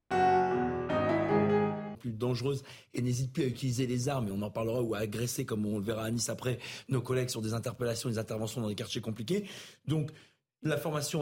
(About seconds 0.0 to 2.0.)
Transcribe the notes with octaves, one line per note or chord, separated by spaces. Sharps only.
F#1 F#4
E2 B2
G#1 D#4
E4
G#2 D#3 G#3 G#4
G#4